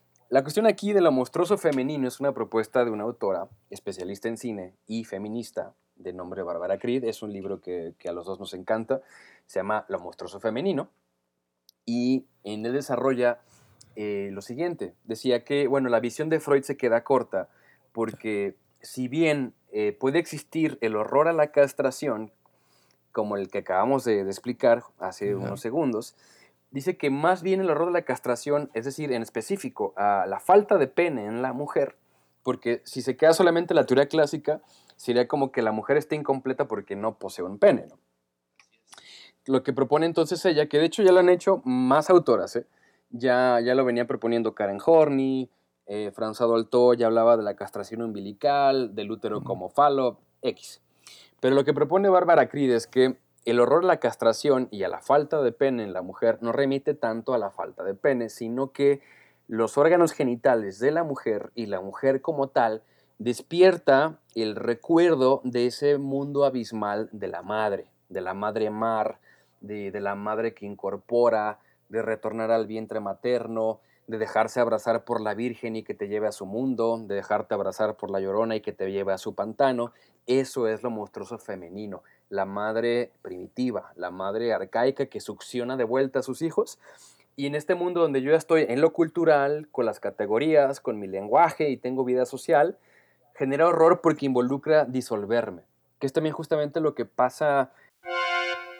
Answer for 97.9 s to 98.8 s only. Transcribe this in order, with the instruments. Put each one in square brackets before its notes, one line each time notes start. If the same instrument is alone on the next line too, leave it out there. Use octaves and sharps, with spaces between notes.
[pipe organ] F4 C5 F5 F#5